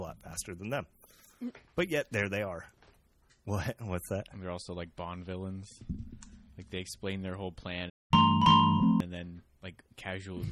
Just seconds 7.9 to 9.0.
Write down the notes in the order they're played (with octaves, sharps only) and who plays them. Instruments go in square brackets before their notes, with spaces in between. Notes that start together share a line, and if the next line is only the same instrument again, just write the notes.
[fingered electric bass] G2 E3 A3 [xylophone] A#5 C6
[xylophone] B5
[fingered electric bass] G2 E3 A3 [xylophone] A#5 C6
[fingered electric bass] F3 A3 C4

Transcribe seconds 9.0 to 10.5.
and then like casually